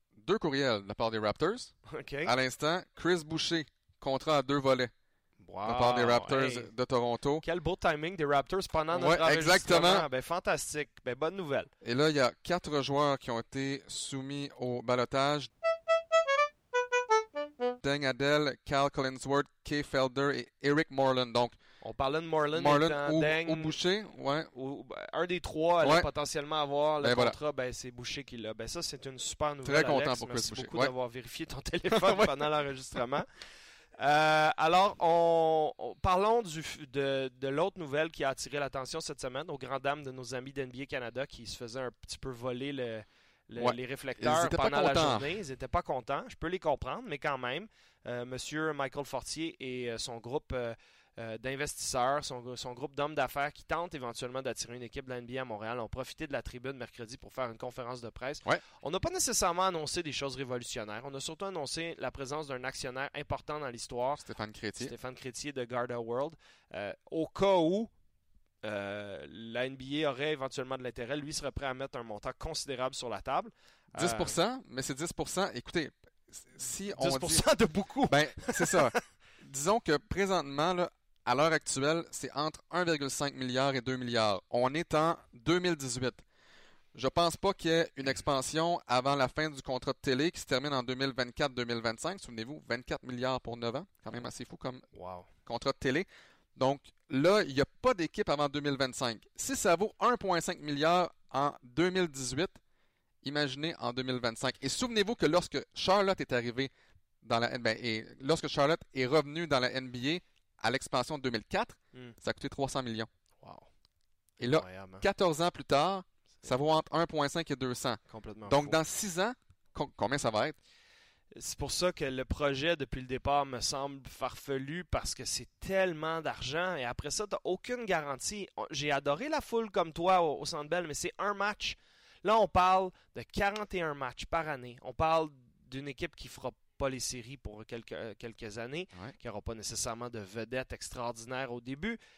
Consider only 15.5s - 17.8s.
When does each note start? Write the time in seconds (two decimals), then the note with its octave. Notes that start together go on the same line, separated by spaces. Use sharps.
15.64 E5
15.89 E5
16.12 E5
16.27 C#5
16.37 D5
16.74 B4
16.92 B4
17.11 A4
17.36 D4
17.61 B3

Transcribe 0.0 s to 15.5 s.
deux courriels de la part des Raptors. À l'instant, Chris Boucher, contrat à deux volets. Wow, la part des Raptors de Toronto. Quel beau timing des Raptors pendant notre ouais, exactement. Ben, fantastique. Ben, bonne nouvelle. Et là, il y a quatre joueurs qui ont été soumis au balotage.